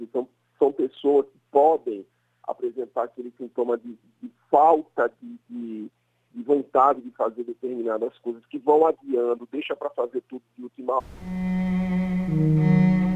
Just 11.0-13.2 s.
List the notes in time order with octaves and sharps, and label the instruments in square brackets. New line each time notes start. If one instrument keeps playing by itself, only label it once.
[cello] F#3
[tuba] D#3
[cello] F#3